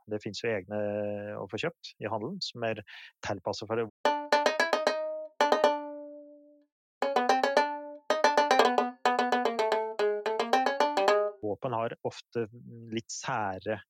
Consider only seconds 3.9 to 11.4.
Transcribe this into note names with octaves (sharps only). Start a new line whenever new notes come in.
D4
D4
D#4
E4
D#4
D#4
D4
D#4
D4
C#4
B3
C4
C#4
D4
D#4
D4
D4
C4
A#3
B3
B3
B3
B3
B3
A#3
A3
A3
G#3
A3
A#3
C4
C#4
D4
G3
G#3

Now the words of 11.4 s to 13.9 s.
Våpen har ofte litt sære